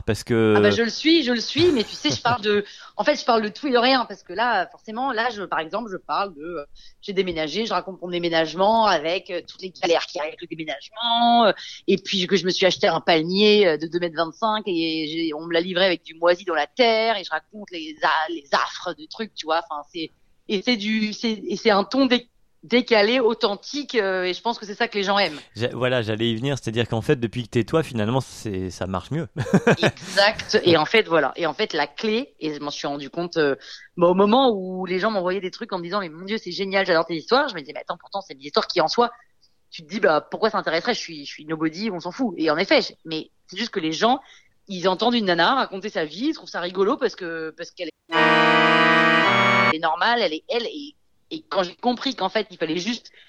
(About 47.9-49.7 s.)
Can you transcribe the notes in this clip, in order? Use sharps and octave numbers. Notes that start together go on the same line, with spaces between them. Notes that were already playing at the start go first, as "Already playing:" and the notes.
E3 A#3 D#4 B5
B2 G3 A#3 C#6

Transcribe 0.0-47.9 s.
Parce que Ah bah je le suis, je le suis, mais tu sais, je parle de, en fait, je parle de tout et de rien parce que là, forcément, là, je, par exemple, je parle de, euh, j'ai déménagé, je raconte mon déménagement avec euh, toutes les galères qui arrivent avec le déménagement, euh, et puis que je me suis acheté un palmier euh, de 2m25 et j'ai, on me l'a livré avec du moisi dans la terre et je raconte les, les affres de trucs, tu vois. Enfin, c'est et c'est du, c'est et c'est un ton d'é- décalé, authentique, euh, et je pense que c'est ça que les gens aiment. Voilà, j'allais y venir, c'est-à-dire qu'en fait, depuis que t'es toi, finalement, c'est ça marche mieux. exact. Et en fait, voilà. Et en fait, la clé, et je m'en suis rendu compte euh, bah, au moment où les gens m'envoyaient des trucs en me disant, mais mon Dieu, c'est génial, j'adore tes histoires. Je me disais, mais attends, pourtant, c'est des histoires qui en soi, tu te dis, bah pourquoi ça intéresserait? Je suis, je suis nobody, on s'en fout. Et en effet, mais c'est juste que les gens, ils entendent une nana raconter sa vie, ils trouvent ça rigolo parce que parce qu'elle